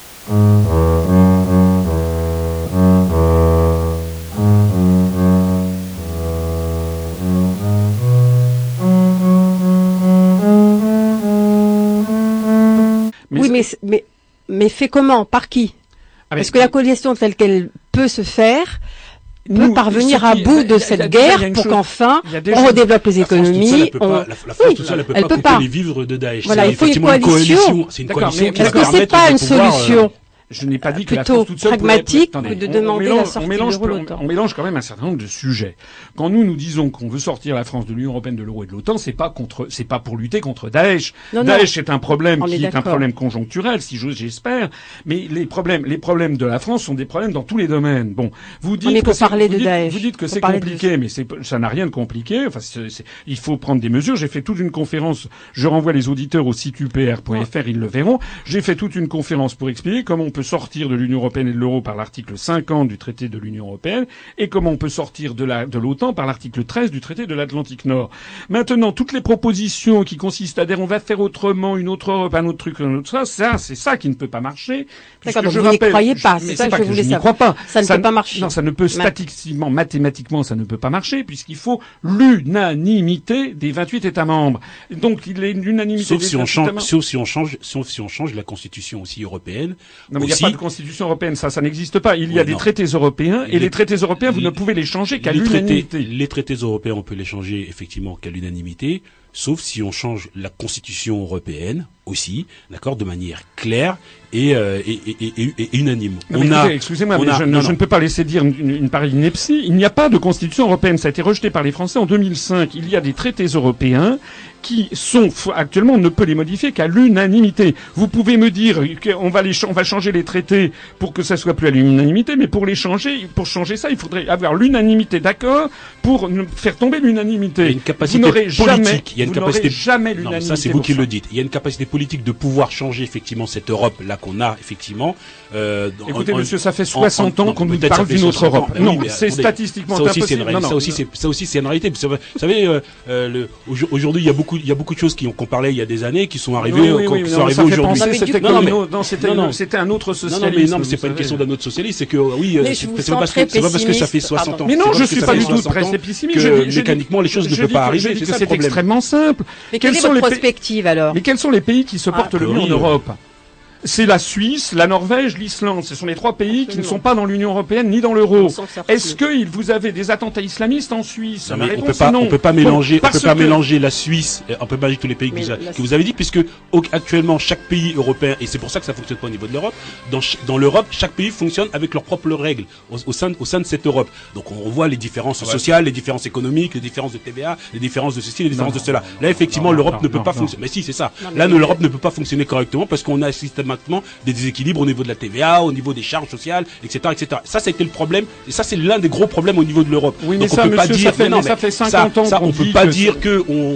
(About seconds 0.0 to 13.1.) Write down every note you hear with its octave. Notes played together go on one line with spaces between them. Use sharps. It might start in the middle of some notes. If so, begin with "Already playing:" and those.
G#2
E2
F#2
F#2
E2
F#2
E2
G#2
F#2
F#2
E2
F#2
G#2
B2
F#3
F#3
F#3
F#3
G#3
A3
G#3
A3
A3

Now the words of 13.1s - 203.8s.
oui, mais, mais, mais fait comment? Par qui? Ah Est-ce que la coalition telle qu'elle peut se faire peut parvenir à bout de cette guerre pour qu'enfin on redéveloppe les économies. La France tout seule, elle peut pas couper les vivres de Daesh. Voilà, il faut une coalition. C'est une coalition. Est-ce que c'est pas une solution je n'ai pas dit que la France toute seule pragmatique que de demander on mélange, la sortie on mélange, on, mélange quand même un certain nombre de sujets. Quand nous nous disons qu'on veut sortir la France de l'Union européenne, de l'euro et de l'OTAN, c'est pas contre, c'est pas pour lutter contre Daesh. Daesh est un problème qui est, un problème conjoncturel, si j'espère. Mais les problèmes, les problèmes de la France sont des problèmes dans tous les domaines. Bon, vous dites que parler de Daesh. Vous dites que c'est compliqué, mais ça n'a rien de compliqué. Enfin, il faut prendre des mesures. J'ai fait toute une conférence. Je renvoie les auditeurs au site upr.fr, ils le verront. J'ai fait toute une conférence pour expliquer comment on peut sortir de l'Union européenne et de l'euro par l'article 50 du traité de l'Union européenne et comment on peut sortir de la de l'OTAN par l'article 13 du traité de l'Atlantique Nord. Maintenant, toutes les propositions qui consistent à dire on va faire autrement une autre Europe, un autre truc, un autre ça, ça c'est ça qui ne peut pas marcher. D'accord, donc je vous n'y croyez pas, c'est ça que, je voulais savoir. crois pas. Ça ne peut pas marcher. Non, ça ne peut statistiquement, mathématiquement, ça ne peut pas marcher puisqu'il faut l'unanimité des 28 États membres. Donc il est l'unanimité sauf si on change, sauf si on change, sauf si on change la constitution aussi européenne. Non, mais il n'y a pas de constitution européenne, ça, ça n'existe pas. Il y a des traités européens, et les, traités européens, vous ne pouvez les changer qu'à l'unanimité. Les traités européens, on peut les changer effectivement qu'à l'unanimité, sauf si on change la constitution européenne aussi, d'accord, de manière claire et, euh, et, et, et, unanime. excusez-moi, mais je, je, ne peux pas laisser dire une, une pareille ineptie. Il n'y a pas de constitution européenne. Ça a été rejeté par les Français en 2005. Il y a des traités européens qui sont actuellement, on ne peut les modifier qu'à l'unanimité. Vous pouvez me dire qu'on va les, on va changer les traités pour que ça soit plus à l'unanimité, mais pour les changer, pour changer ça, il faudrait avoir l'unanimité d'accord pour faire tomber l'unanimité. Il y a une capacité politique. Jamais, il y a une capacité jamais l'unanimité. Ça, c'est vous qui le dites. Il y a une capacité politique de pouvoir changer effectivement cette Europe là qu'on a effectivement. Euh, Écoutez, monsieur, ça fait 60 ans qu'on nous parle d'une autre Europe. non, c'est statistiquement ça aussi, impossible. ça aussi, c'est ça aussi, c'est une réalité. Vous savez, euh, euh, aujourd'hui, il y a beaucoup, il y a beaucoup de choses qui qu'on parlait il y a des années, qui sont arrivées, qui sont arrivées aujourd'hui. C'était un autre socialiste. Non, mais non, mais c'est pas une question d'un autre socialiste, c'est que oui, c'est pas parce que c'est pas parce que ça fait 60 ans. Mais non, je suis pas du tout très pessimiste. Que mécaniquement les choses ne peuvent pas arriver. C'est extrêmement simple. Mais quelles sont les perspectives alors Mais quels sont les pays qui se portent le mieux en Europe c'est la Suisse, la Norvège, l'Islande. Ce sont les trois pays qui ne sont pas dans l'Union européenne ni dans l'euro. Est-ce que vous avez des attentats islamistes en Suisse non, on peut pas, on peut pas mélanger, on peut pas mélanger la Suisse, on peut pas mélanger tous les pays que vous, avez dit, puisque actuellement chaque pays européen, et c'est pour ça que ça fonctionne pas au niveau de l'Europe, dans, dans l'Europe, chaque pays fonctionne avec leurs propres règles au, sein, au sein de cette Europe. Donc on voit les différences sociales, les différences économiques, les différences de TVA, les différences de ceci, les différences de cela. Là, effectivement, l'Europe ne peut pas fonctionner. Mais si, c'est ça. Là, l'Europe ne peut pas fonctionner correctement parce qu'on a des déséquilibres au niveau de la TVA, au niveau des charges sociales, etc., etc. Ça, ça a été le problème, et ça, c'est l'un des gros problèmes au niveau de l'Europe. Oui, mais ça, on peut pas dire, ça fait, ça fait 50 ans ça, on peut pas dire que